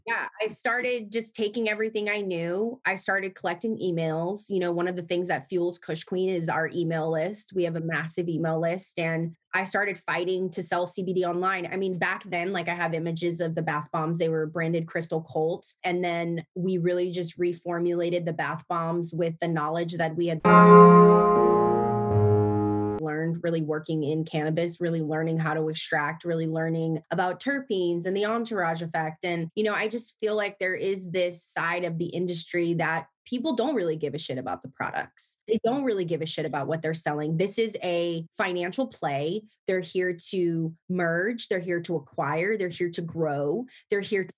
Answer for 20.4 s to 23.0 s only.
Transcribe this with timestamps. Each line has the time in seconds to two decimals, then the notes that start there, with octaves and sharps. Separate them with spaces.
20.45 F3 G#3 F4
21.36 A#2
22.11 G#2